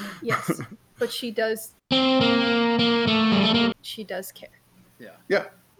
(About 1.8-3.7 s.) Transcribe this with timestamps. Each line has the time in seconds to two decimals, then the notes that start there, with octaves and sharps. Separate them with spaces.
1.92 C4
2.21 A#3
2.79 A#3
3.07 A3
3.32 G3
3.43 A3
3.54 A#3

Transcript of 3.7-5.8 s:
She does care. Yeah, Yeah,